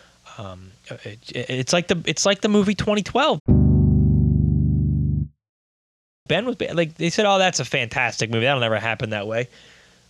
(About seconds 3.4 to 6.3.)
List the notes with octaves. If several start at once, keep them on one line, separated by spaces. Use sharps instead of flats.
D2 G2 B2